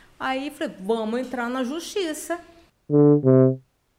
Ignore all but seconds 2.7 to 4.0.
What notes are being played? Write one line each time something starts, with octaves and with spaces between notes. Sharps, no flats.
D3
C3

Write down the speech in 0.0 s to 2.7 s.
Aí falei, vamos entrar na justiça.